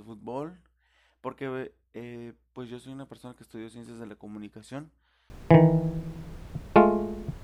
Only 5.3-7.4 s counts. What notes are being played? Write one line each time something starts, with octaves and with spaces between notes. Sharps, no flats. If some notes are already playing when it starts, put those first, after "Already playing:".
D#3 E3
G#3 A3 F4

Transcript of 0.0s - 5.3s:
fútbol porque eh, pues yo soy una persona que estudió ciencias de la comunicación